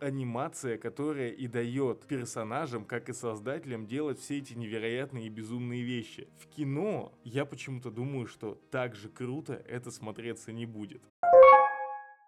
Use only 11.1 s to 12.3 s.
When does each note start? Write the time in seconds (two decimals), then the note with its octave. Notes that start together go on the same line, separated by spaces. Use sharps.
11.23 F5
11.33 C5
11.43 C#6
11.52 G#5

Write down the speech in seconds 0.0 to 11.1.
Анимация, которая и дает персонажам, как и создателям, делать все эти невероятные и безумные вещи. В кино я почему-то думаю, что так же круто это смотреться не будет.